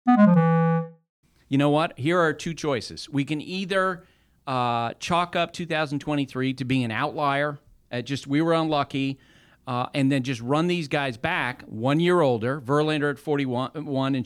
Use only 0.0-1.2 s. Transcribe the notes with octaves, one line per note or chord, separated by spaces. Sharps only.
B3
G#3
F3
E3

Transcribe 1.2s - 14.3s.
you know what, here are two choices. We can either uh, chalk up 2023 to being an outlier uh, just we were unlucky. Uh, and then just run these guys back one year older, Verlander at 41 and